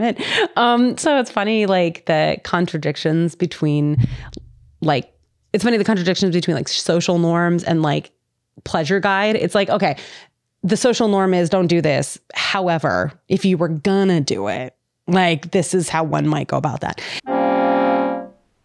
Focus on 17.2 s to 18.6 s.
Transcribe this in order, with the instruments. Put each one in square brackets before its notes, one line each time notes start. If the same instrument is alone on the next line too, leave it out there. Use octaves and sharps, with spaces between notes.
[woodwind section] C3 F3 G3 A#3 C4 C#4